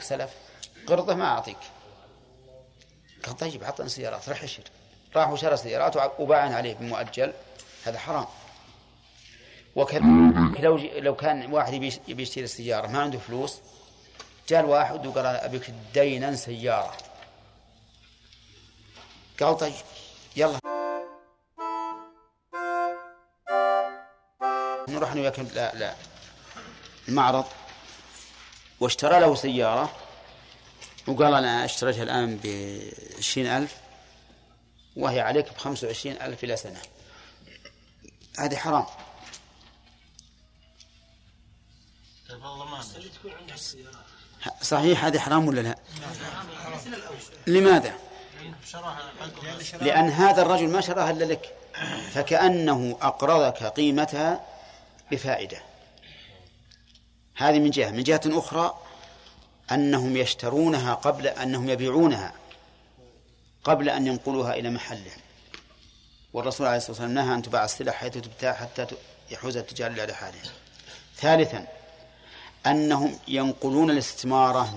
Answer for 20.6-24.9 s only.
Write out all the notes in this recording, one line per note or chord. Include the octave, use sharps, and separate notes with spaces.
D4 F4 C5
E4 A4 E5
F4 C5 F5
C4 G4 D5 F5
C4 G4 C5 E5